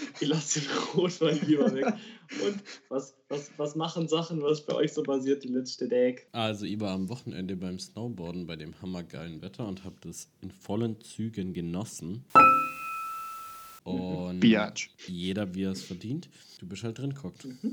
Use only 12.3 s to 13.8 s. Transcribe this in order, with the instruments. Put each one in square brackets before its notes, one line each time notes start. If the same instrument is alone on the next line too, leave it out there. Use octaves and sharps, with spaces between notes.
[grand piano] E6 D#7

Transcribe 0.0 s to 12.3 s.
Ich lasse den Rotwein lieber weg. Und was, was, was machen Sachen, was bei euch so basiert, die letzte Tag? Also ich war am Wochenende beim Snowboarden bei dem hammergeilen Wetter und habe das in vollen Zügen genossen.